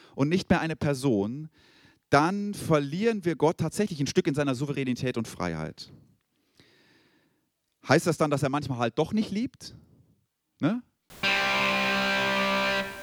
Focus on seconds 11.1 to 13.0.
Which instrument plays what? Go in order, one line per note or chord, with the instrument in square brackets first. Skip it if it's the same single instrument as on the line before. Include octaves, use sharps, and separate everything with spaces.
[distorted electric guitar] G3 C4